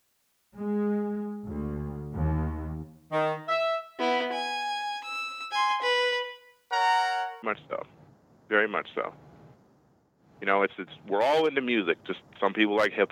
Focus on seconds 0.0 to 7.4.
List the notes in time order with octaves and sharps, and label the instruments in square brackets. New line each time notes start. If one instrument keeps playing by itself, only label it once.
[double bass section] G#3
D2
D#2
[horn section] D#3
E5
[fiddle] B3 E4
G#5
E6
G#5 C6
B4
[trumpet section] A#4 C#5 F#5 A#5